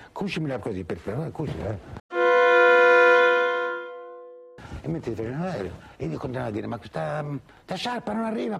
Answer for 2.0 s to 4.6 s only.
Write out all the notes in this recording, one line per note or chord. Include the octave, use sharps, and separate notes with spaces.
F4 B4